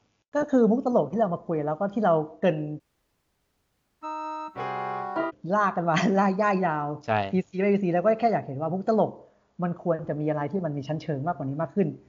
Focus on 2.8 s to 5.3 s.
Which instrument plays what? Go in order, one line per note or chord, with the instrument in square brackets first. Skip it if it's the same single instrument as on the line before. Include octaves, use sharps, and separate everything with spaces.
[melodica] D#4 E6
[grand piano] C3 C4 G#4 [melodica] G3 F#4
[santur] E4 D#5 [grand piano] G4 F6